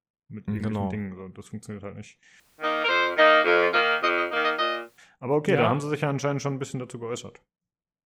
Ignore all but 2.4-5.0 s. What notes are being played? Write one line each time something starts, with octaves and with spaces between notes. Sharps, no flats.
D#3 A#3 D#4
A#4
F2 C5
D#3 A#3 D#4
F2
F4
D#3 A#3 D#4 F4
F2 D#5
D#5
D#3 A#3 D#4
D#5
A#2 D#5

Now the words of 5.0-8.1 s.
Aber okay, ja. da haben sie sich ja anscheinend schon ein bisschen dazu geäußert.